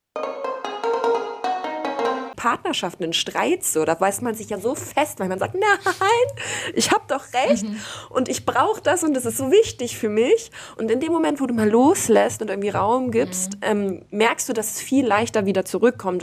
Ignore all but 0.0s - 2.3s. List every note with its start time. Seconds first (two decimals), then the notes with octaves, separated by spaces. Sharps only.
0.16 D#5
0.23 C#5
0.44 C5
0.64 G#4
0.84 A#4
0.93 C5
1.04 A#4
1.15 G#4
1.44 F#4
1.64 D#4
1.85 C#4
1.99 A#3
2.05 C4